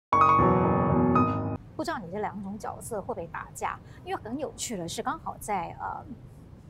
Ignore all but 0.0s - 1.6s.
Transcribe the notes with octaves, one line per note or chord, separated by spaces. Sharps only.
F#1 C#6
D#6
C#6
E2 B2 F#3
F#1
E2 B2 F#3
G#1 D#6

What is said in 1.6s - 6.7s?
不知道你这两种角色会不会打架？因为很有趣的是，刚好在呃